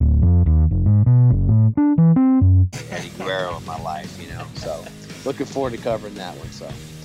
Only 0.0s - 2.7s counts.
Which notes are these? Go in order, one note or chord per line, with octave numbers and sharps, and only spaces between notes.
D1
F2
D#2
F1
G#2
B2
F#1
A2
D4
E3
C4
F#2